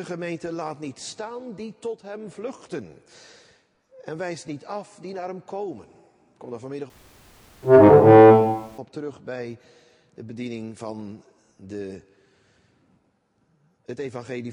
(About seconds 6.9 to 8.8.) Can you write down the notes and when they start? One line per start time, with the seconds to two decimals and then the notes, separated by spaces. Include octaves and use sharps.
7.65 C3
7.76 G#2
7.87 D3
7.98 A2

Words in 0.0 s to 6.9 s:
gemeente laat niet staan die tot hem vluchten. En wijst niet af die naar hem komen. Ik kom daar vanmiddag